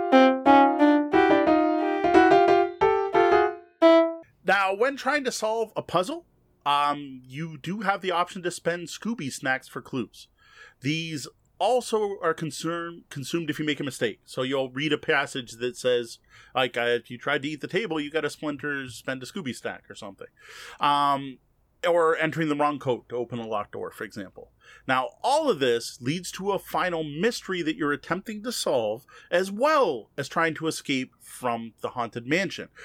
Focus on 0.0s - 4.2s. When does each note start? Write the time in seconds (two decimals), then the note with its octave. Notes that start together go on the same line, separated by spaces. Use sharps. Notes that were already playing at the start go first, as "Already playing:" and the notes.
Already playing: F4 G4
0.12 C4
0.46 C#4 D#4 F4
0.80 D4
1.13 E4 F#4 G4
1.30 D4 E4
1.47 D#4 F4
1.80 G4
2.04 F4
2.14 E4 F#4
2.31 F4 G4
2.48 F4 G4
2.81 G4 A4
3.14 F4 G4 A4
3.31 F#4 G#4
3.82 E4